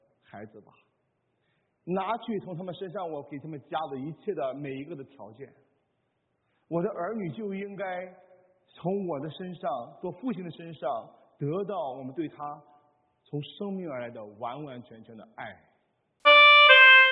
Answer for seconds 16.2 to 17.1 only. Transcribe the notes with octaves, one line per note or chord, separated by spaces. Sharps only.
D5
C5